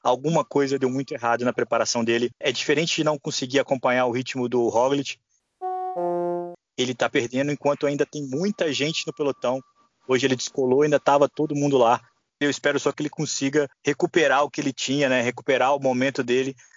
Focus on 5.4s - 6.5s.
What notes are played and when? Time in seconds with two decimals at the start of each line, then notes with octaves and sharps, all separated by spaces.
5.62 F#4
5.96 F3